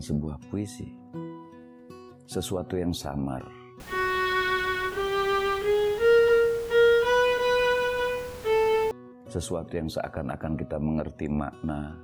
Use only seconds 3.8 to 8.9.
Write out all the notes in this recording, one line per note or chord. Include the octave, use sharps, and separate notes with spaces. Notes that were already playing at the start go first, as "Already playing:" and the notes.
F#4
G4
G#4
A#4
A#4
B4
B4
A4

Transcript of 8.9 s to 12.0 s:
sesuatu yang seakan-akan kita mengerti makna